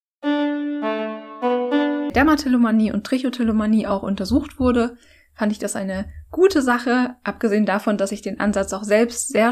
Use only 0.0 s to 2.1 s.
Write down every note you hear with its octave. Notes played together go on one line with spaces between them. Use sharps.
D4
A3
B3
D4